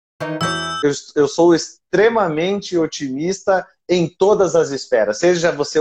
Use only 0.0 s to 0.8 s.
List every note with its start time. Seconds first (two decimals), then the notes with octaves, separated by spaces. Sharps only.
0.20 D#3 E3 D#4
0.41 E2 E3 E4 F#4 C#5 E6 G6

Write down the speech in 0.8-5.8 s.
eu, eu, sou extremamente otimista em todas as esferas. Seja você